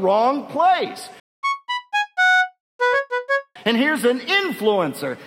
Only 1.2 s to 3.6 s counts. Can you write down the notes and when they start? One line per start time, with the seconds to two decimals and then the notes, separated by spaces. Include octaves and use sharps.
1.44 C#6
1.69 B5
1.94 G#5
2.18 F#5
2.81 B4
2.93 C#5
3.12 B4
3.30 C#5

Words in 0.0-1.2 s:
wrong place.